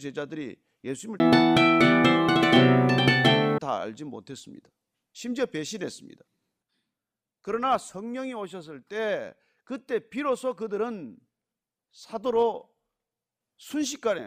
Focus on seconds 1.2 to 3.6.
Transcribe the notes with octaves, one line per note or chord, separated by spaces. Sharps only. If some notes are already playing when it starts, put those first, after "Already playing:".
Already playing: E3 B3 E5
F#5 A5
E5 G5
E3 G3 B3 D5 F#5
C5 E5
F#5
E5
D5 F#5
C3 F#3 B3 E5 G5
A5
G5
F#5 A5
D3 A3 E5 G5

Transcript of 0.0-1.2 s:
제자들이 예수님을